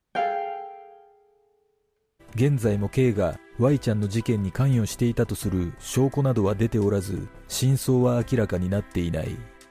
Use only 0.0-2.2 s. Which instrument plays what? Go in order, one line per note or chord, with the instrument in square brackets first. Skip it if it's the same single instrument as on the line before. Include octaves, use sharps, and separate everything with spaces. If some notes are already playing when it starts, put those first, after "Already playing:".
[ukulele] G#4 A4 F5 G5